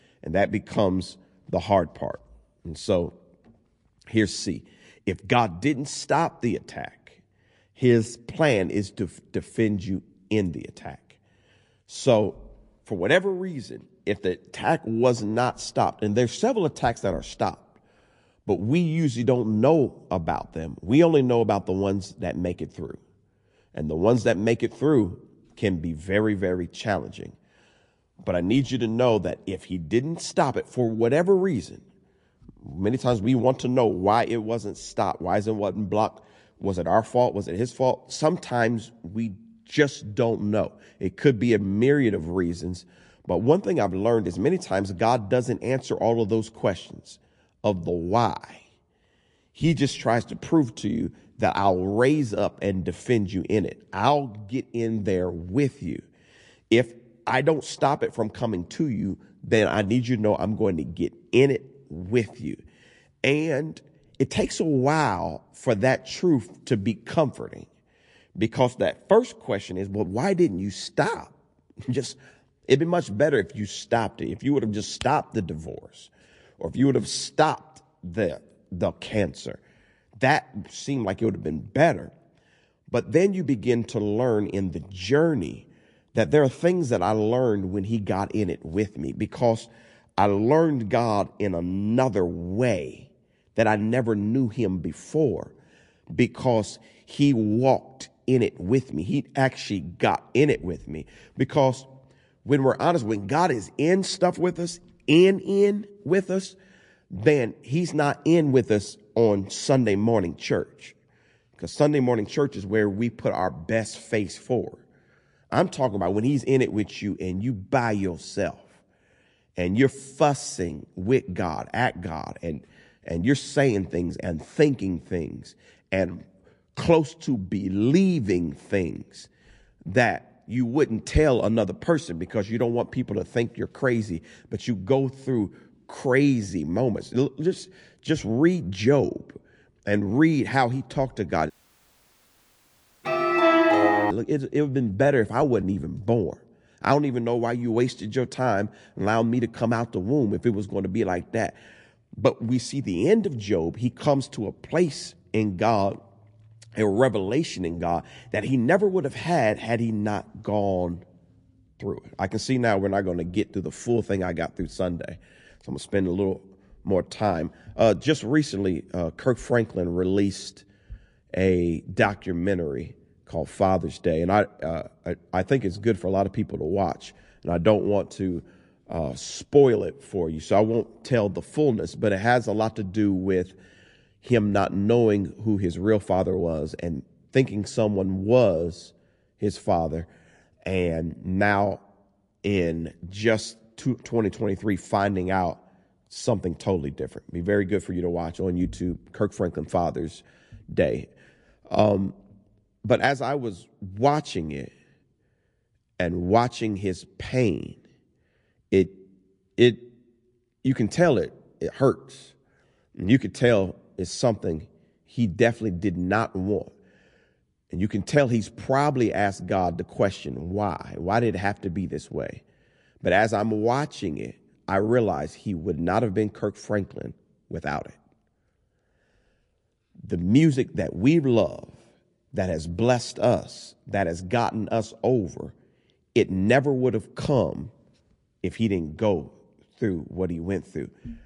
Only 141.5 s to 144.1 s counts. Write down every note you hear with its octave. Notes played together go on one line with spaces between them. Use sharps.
F4 G4 E5
E4 A5
G#2 G#4 D#5